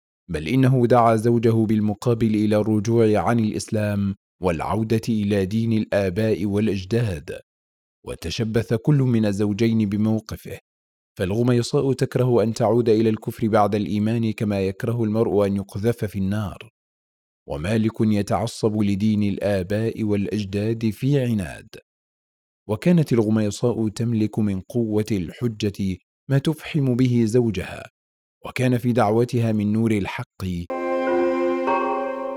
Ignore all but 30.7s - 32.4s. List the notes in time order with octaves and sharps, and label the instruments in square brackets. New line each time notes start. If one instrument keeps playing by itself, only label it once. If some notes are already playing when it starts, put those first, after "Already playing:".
Already playing: [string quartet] C4 [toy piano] F4 G#4 D#5 G5 C6
[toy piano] C#4 F4 C5
G#4 C#5 G5 A#5 C#6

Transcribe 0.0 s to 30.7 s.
بل إنه دعا زوجه بالمقابل إلى الرجوع عن الإسلام والعودة إلى دين الآباء والأجداد. وتشبث كل من الزوجين بموقفه. فالغميصاء تكره أن تعود إلى الكفر بعد الإيمان كما يكره المرء أن يقذف في النار. ومالك يتعصب لدين الآباء والأجداد في عناد. وكانت الغميصاء تملك من قوة الحجة ما تفحم به زوجها وكان في دعوتها من نور الحق